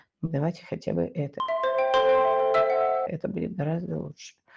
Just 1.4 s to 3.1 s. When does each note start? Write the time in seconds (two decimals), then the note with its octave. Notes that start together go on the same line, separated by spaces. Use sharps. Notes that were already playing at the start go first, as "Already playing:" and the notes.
Already playing: C6
1.48 E5
1.64 C5
1.79 G5
1.94 A4 C5 C6
2.09 G5
2.24 E5
2.40 A4
2.54 C5 E5 E6
2.70 F#5
2.85 D#5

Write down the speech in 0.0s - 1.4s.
Давайте хотя бы это.